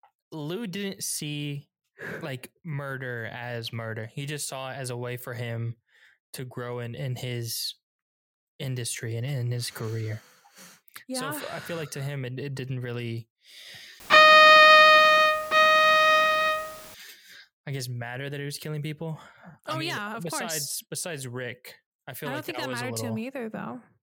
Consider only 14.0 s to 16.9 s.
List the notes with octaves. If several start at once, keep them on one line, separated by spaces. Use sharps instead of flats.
D#5
D#5